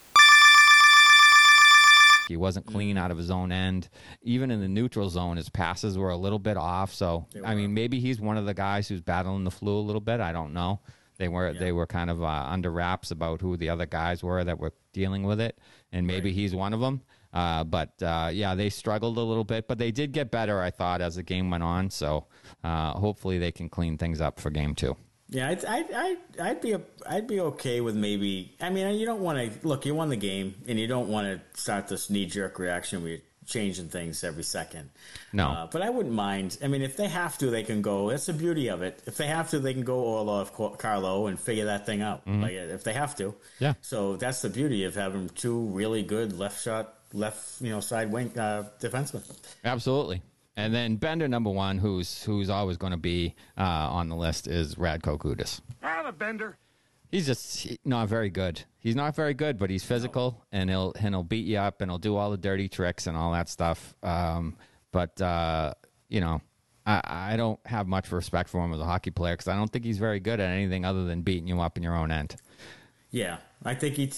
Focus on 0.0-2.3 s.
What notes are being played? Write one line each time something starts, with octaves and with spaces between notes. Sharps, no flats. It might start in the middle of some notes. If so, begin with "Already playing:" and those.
D6 A6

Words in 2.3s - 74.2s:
He wasn't clean out of his own end. Even in the neutral zone, his passes were a little bit off. So, I mean, maybe he's one of the guys who's battling the flu a little bit. I don't know. They were they were kind of uh, under wraps about who the other guys were that were dealing with it, and maybe he's one of them. Uh, but uh, yeah, they struggled a little bit, but they did get better. I thought as the game went on. So uh, hopefully they can clean things up for game two. Yeah, I'd, I'd, I'd, I'd be a, I'd be okay with maybe. I mean, you don't want to look. You won the game, and you don't want to start this knee jerk reaction where you're changing things every second. No. uh, but I wouldn't mind. I mean, if they have to, they can go. That's the beauty of it. If they have to, they can go all Orlov, Carlo, and figure that thing out. Like if they have to. Mm-hmm. Yeah. So that's the beauty of having two really good left shot, left you know side wing uh, defensemen. Absolutely. And then Bender number one, who's who's always going to be uh, on the list, is Radko Gudas. Ah, the bender. He's just he- not very good. He's not very good, but he's physical and he'll and he'll beat you up and he'll do all the dirty tricks and all that stuff. Um, but uh, you know, I, I don't have much respect for him as a hockey player because I don't think he's very good at anything other than beating you up in your own end. Yeah, I think he.